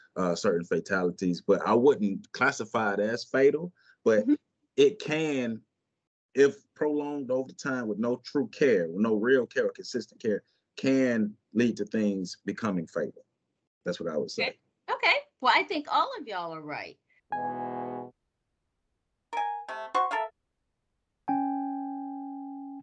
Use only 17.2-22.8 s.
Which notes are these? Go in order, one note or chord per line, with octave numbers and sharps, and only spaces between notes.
E2 G#2 B2 G#5
A#4 G#5
C3 A3
F#4 C5 C#6
A4 A#4 E5 F5
C#4 G5 G#5